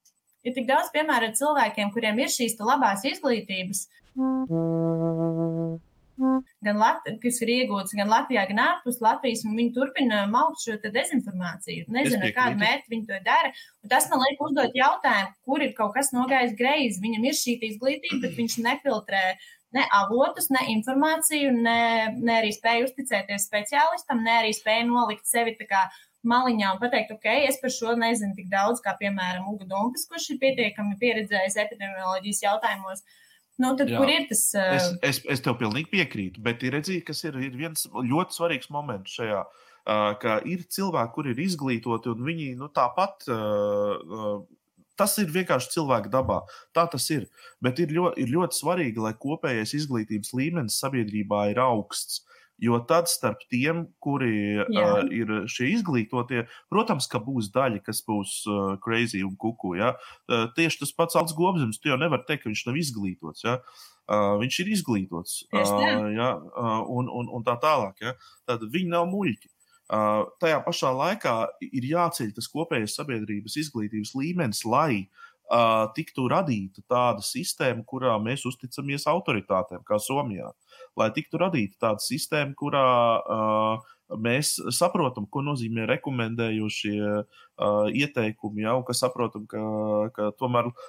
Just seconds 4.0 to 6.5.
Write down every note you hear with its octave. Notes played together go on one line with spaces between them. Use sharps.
C4
E3
C4